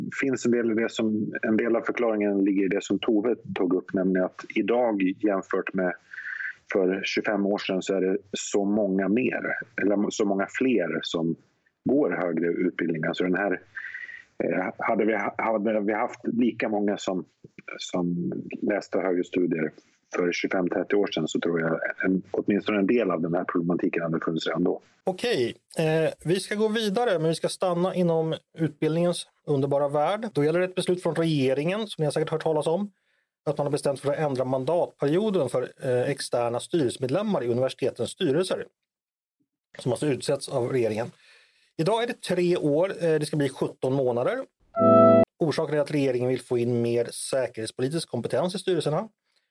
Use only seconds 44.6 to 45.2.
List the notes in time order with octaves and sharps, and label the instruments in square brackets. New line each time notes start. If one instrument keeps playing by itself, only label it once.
[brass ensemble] A2 G3 B3 E5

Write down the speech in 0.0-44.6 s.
finns en del i det som, en del av förklaringen ligger i det som Tove tog upp, nämligen att idag jämfört med för 25 år sedan så är det så många mer, eller så många fler som går högre utbildningar. Så den här, eh, hade, vi, hade vi haft lika många som, som läste högre studier för 25-30 år sedan så tror jag en, åtminstone en del av den här problematiken hade funnits redan då. Okej, eh, vi ska gå vidare men vi ska stanna inom utbildningens underbara värld. Då gäller det ett beslut från regeringen som ni har säkert hört talas om. Att man har bestämt för att ändra mandatperioden för eh, externa styrelsemedlemmar i universitetens styrelser. Som alltså utsätts av regeringen. Idag är det tre år, eh, det ska bli 17 månader.